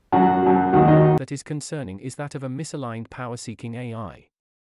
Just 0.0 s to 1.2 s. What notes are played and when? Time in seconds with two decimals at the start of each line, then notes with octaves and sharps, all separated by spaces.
0.12 F#2 F#3 F#4 F#5
0.43 F#2 F#3
0.73 D#2 D#3 F#3 F#4 F#5
0.88 D#4 D#5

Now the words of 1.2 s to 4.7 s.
that is concerning is that of a misaligned power seeking AI.